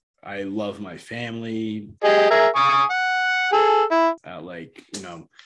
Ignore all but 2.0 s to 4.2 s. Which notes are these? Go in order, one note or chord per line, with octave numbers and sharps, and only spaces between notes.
G4 G#4 D#5
G#4 A#4 E5
G#5 C#6 D#6
F#5
G#4 A4
E4